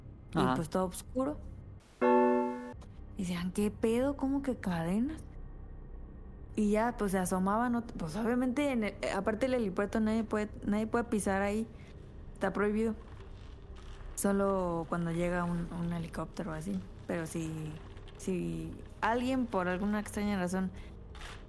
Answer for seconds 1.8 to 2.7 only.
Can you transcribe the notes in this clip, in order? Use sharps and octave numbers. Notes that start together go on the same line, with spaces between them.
B3 F#4 B4 D5 A5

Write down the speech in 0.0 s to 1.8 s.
y pues todo oscuro.